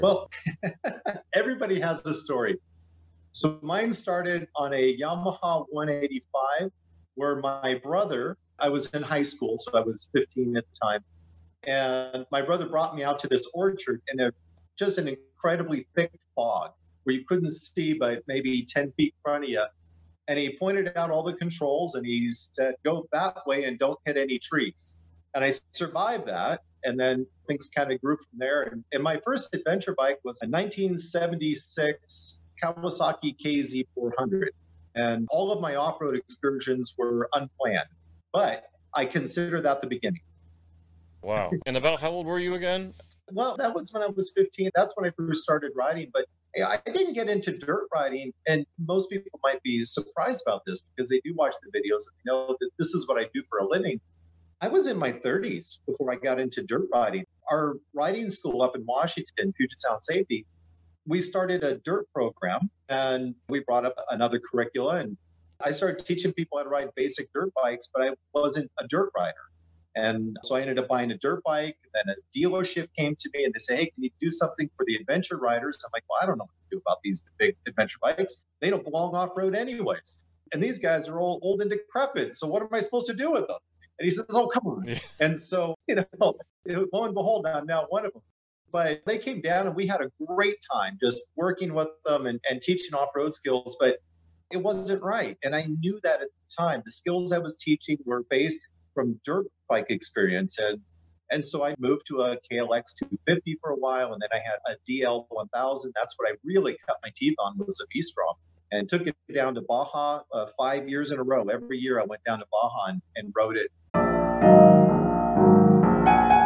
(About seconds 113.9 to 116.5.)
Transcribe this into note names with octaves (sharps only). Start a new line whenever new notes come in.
A#1 D5 E5
G#2 D#3 F#3 D#5 F5
A#1
G#2 D#3 F#3
A#1
F#5 G#5
F#5 G#5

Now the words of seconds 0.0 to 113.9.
Well, everybody has a story. So mine started on a Yamaha 185, where my brother, I was in high school, so I was 15 at the time, and my brother brought me out to this orchard in a just an incredibly thick fog where you couldn't see but maybe 10 feet in front of you. And he pointed out all the controls and he said, go that way and don't hit any trees. And I survived that. And then things kind of grew from there. And, and my first adventure bike was a 1976 Kawasaki KZ400. And all of my off road excursions were unplanned. But I consider that the beginning. wow. And about how old were you again? Well, that was when I was 15. That's when I first started riding. But I didn't get into dirt riding. And most people might be surprised about this because they do watch the videos and they know that this is what I do for a living. I was in my 30s before I got into dirt riding. Our riding school up in Washington, Puget Sound Safety, we started a dirt program and we brought up another curricula and I started teaching people how to ride basic dirt bikes, but I wasn't a dirt rider. And so I ended up buying a dirt bike. And then a dealership came to me and they say, Hey, can you do something for the adventure riders? I'm like, Well, I don't know what to do about these big adventure bikes. They don't belong off road, anyways. And these guys are all old and decrepit. So what am I supposed to do with them? And he says, Oh, come on. Yeah. And so, you know, lo and behold, I'm now one of them. But they came down and we had a great time just working with them and, and teaching off road skills. But it wasn't right. And I knew that at the time. The skills I was teaching were based from dirt bike experience. And and so I moved to a KLX 250 for a while, and then I had a DL 1000. That's what I really cut my teeth on was a V-Strom, and took it down to Baja uh, five years in a row. Every year I went down to Baja and, and rode it